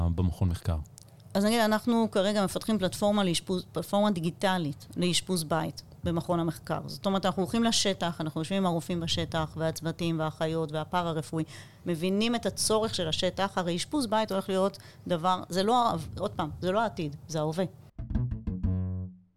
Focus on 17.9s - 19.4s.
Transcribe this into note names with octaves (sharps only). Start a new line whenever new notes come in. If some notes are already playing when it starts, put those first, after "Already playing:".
A2
A2
B2
A2
F#2
F#2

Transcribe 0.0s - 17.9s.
במכון מחקר. אז נגיד, אנחנו כרגע מפתחים פלטפורמה, לאשפוז, פלטפורמה דיגיטלית לאשפוז בית במכון המחקר. זאת אומרת, אנחנו הולכים לשטח, אנחנו יושבים עם הרופאים בשטח, והצוותים, והאחיות, והפארה-רפואי, מבינים את הצורך של השטח, הרי אשפוז בית הולך להיות דבר, זה לא, עוד פעם, זה לא העתיד, זה ההווה.